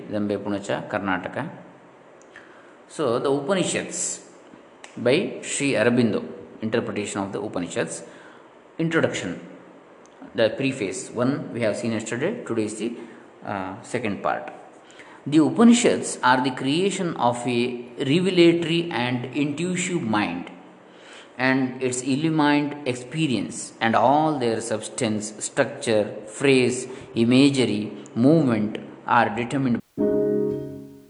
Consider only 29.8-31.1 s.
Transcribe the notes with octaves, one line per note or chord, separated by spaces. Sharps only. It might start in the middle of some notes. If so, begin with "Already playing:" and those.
C#3 G#3 D#4 F#4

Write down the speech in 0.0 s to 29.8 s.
Dambe Punacha Karnataka so the Upanishads by Shri Aurobindo interpretation of the Upanishad introduction the preface. One we have seen yesterday, today is the uh, second part. The Upanishads are the creation of a revelatory and intuitive mind and its illumined experience and all their substance, structure, phrase, imagery, movement are determined